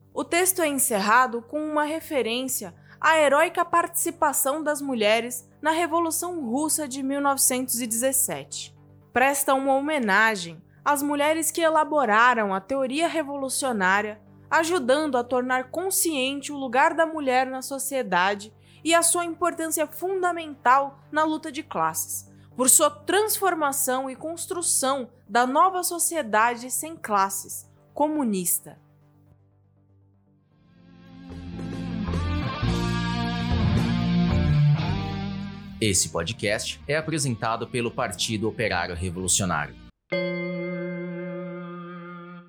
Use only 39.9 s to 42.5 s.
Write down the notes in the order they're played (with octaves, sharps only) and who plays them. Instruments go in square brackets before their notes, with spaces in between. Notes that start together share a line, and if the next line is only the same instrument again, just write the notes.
[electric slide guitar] F3 [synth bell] C#5 C7